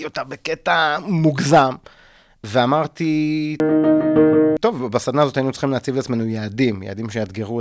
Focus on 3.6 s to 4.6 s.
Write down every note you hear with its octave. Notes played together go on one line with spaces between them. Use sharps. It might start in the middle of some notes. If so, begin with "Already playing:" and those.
Already playing: D#3
D#4
D#4
D#4
D#3
D#3